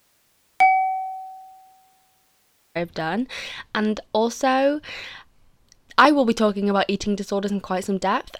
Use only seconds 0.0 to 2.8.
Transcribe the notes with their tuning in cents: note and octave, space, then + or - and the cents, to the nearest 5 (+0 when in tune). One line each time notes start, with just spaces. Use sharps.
F#5 +40